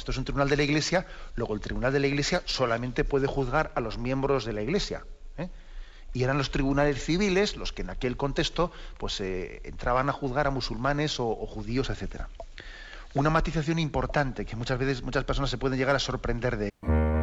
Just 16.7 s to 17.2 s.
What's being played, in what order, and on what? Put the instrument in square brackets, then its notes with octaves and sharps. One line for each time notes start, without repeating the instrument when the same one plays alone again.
[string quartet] D#2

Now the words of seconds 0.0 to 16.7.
esto es un tribunal de la Iglesia, luego el tribunal de la Iglesia solamente puede juzgar a los miembros de la Iglesia. ¿eh? Y eran los tribunales civiles los que en aquel contexto pues, eh, entraban a juzgar a musulmanes o, o judíos, etc. Una matización importante que muchas veces muchas personas se pueden llegar a sorprender de